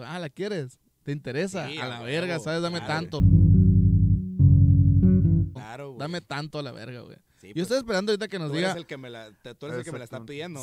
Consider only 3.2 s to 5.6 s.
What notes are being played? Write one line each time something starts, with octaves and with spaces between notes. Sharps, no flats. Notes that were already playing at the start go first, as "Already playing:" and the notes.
Already playing: G#1 F#2
E3
F#3
G#1 F#2 C#3
F#3
E3